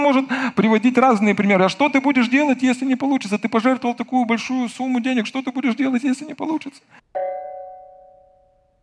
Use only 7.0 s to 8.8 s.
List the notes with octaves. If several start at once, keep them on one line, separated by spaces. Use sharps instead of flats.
C#5 D5 F#5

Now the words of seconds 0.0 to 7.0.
может приводить разные примеры. А что ты будешь делать, если не получится? Ты пожертвовал такую большую сумму денег. Что ты будешь делать, если не получится?